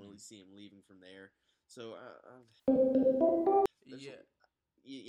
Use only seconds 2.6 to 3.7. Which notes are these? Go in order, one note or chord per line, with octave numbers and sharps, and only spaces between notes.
C4
C4
E4
G4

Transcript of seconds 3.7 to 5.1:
There's a- Yeah.